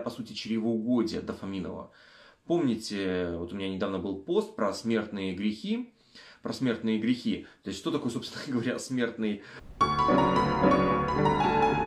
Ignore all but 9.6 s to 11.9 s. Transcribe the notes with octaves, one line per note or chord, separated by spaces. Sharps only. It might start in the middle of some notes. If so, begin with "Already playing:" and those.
D2 C#6
B5
C#3 F#3 B3 D4
A#5
D2 B5
C#3 F#3 B3 D4
C#6
D2
B5
D3 G3
A#5
G#5
D2 A5
G#5
D3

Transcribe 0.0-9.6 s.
по сути, чревоугодия дофаминового. Помните, вот у меня недавно был пост про смертные грехи, про смертные грехи. То есть, что такое, собственно говоря, смертный